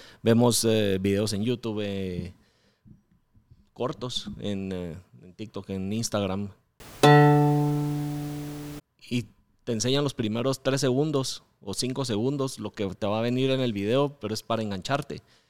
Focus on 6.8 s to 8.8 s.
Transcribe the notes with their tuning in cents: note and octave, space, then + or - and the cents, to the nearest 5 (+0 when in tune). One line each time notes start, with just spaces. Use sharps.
D3 +0 A5 -5